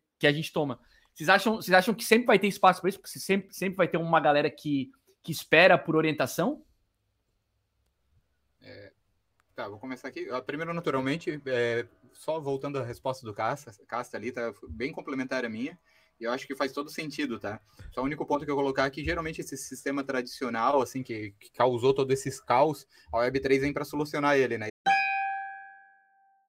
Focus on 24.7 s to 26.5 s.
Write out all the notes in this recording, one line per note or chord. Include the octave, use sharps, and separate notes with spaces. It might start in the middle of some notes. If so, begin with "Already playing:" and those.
G5 G6 G#6 D7 D#7